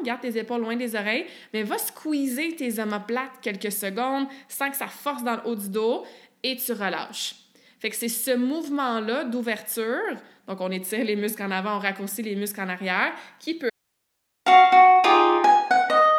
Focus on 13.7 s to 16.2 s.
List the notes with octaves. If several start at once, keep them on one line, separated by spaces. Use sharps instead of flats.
F#4 F5
F#4
D#4 F4 G4 G#4
G#5
F#5
D#5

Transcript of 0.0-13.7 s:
Garde tes épaules loin des oreilles. Mais va squeezer tes omoplates quelques secondes sans que ça force dans le haut du dos et tu relâches. Fait que c'est ce mouvement-là d'ouverture, donc on étire les muscles en avant, on raccourcit les muscles en arrière, qui peut